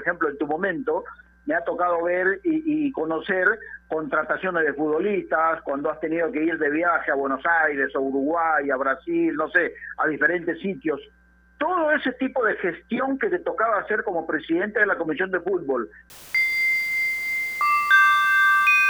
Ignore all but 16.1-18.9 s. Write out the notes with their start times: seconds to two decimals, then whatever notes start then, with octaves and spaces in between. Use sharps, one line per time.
16.35 C7
17.61 D6
17.91 G6
18.67 D#7